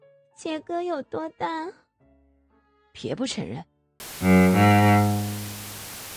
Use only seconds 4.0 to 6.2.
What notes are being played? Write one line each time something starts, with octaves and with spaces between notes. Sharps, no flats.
F#2
G#2